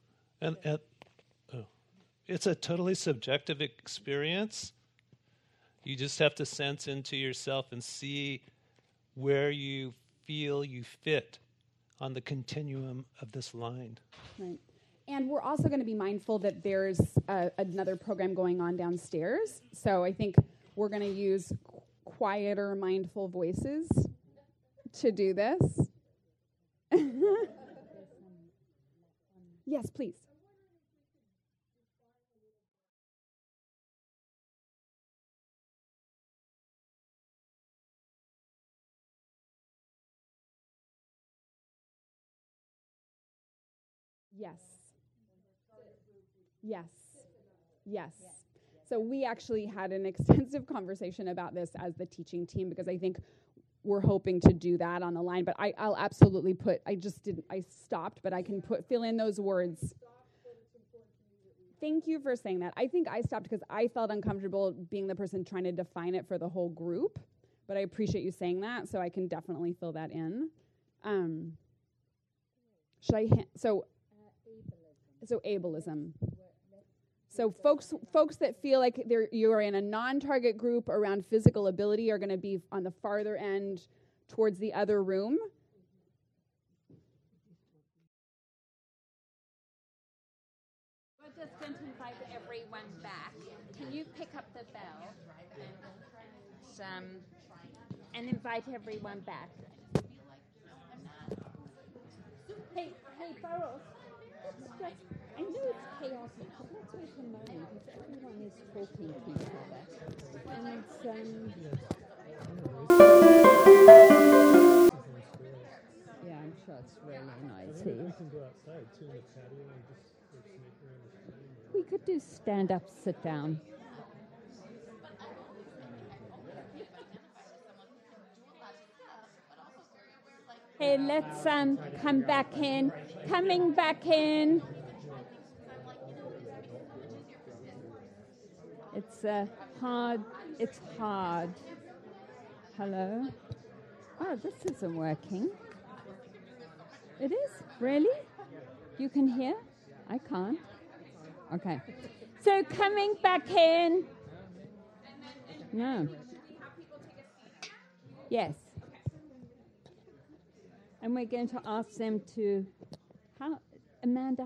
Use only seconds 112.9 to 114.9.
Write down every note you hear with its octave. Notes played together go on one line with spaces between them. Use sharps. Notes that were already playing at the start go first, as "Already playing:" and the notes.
Already playing: F4
D5
E4
C5
G4
E5
D4
C5
F4